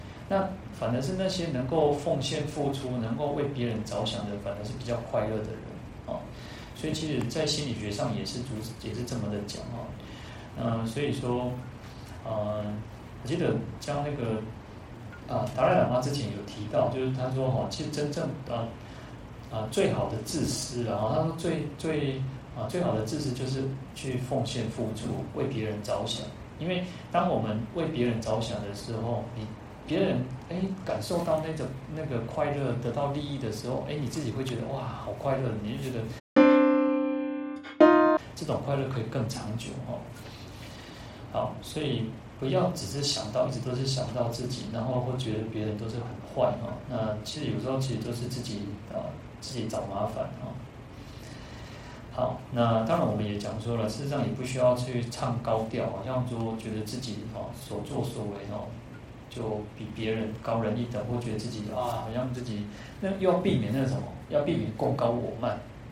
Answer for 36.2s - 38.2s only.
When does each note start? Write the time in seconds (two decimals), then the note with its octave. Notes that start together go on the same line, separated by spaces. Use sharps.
36.36 C4 D4
37.80 D#4 F4